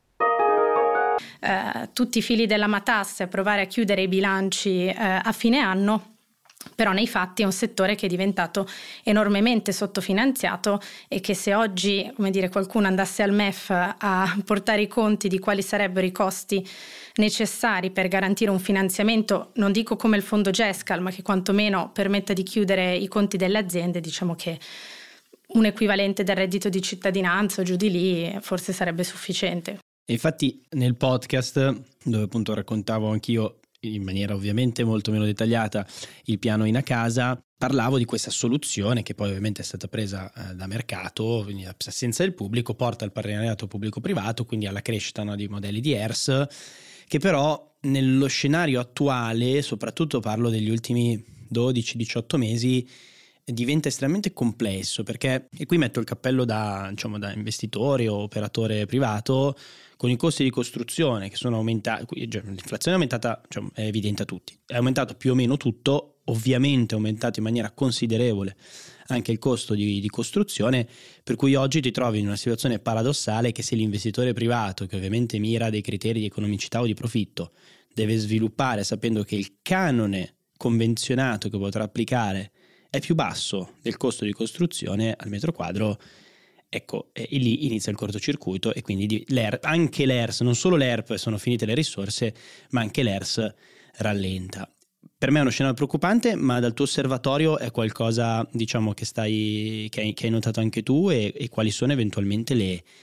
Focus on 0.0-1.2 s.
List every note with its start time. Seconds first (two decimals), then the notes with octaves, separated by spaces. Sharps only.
0.20 A#3 D#5
0.39 G#4
0.48 D#4
0.57 A#4
0.76 A#3 C#5
0.95 F#5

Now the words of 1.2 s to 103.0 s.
eh, tutti i fili della matassa e provare a chiudere i bilanci eh, a fine anno però nei fatti è un settore che è diventato enormemente sottofinanziato e che se oggi dire, qualcuno andasse al MEF a portare i conti di quali sarebbero i costi necessari per garantire un finanziamento, non dico come il fondo GESCAL, ma che quantomeno permetta di chiudere i conti delle aziende, diciamo che un equivalente del reddito di cittadinanza o giù di lì forse sarebbe sufficiente. Infatti nel podcast, dove appunto raccontavo anch'io in maniera ovviamente molto meno dettagliata il piano in a casa, parlavo di questa soluzione che poi ovviamente è stata presa eh, da mercato, quindi l'assenza del pubblico porta al partenariato pubblico-privato, quindi alla crescita no, di modelli di ERS, che però nello scenario attuale, soprattutto parlo degli ultimi 12-18 mesi, diventa estremamente complesso perché, e qui metto il cappello da, diciamo, da investitore o operatore privato, con i costi di costruzione che sono aumentati, cioè, l'inflazione è aumentata, cioè, è evidente a tutti, è aumentato più o meno tutto, ovviamente è aumentato in maniera considerevole anche il costo di, di, costruzione, per cui oggi ti trovi in una situazione paradossale che se l'investitore privato, che ovviamente mira dei criteri di economicità o di profitto, deve sviluppare sapendo che il canone convenzionato che potrà applicare è più basso del costo di costruzione al metro quadro, ecco, e lì inizia il cortocircuito e quindi anche l'ERS, non solo l'ERP sono finite le risorse, ma anche l'ERS rallenta. Per me è uno scenario preoccupante, ma dal tuo osservatorio è qualcosa diciamo, che, stai, che, hai, che hai notato anche tu e, e quali sono eventualmente le,